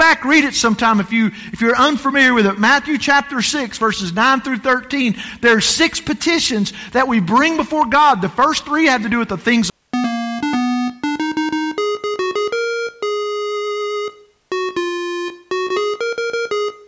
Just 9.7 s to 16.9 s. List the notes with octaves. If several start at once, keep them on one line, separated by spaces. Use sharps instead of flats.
B3
A#3
D4
B3
D4
D#4
D#4
D#4
G#4
G#4
F#4
G#4
A#4
G#4
F#4
F4
F#4
F#4
G#4
A#4
A#4
A#4
G#4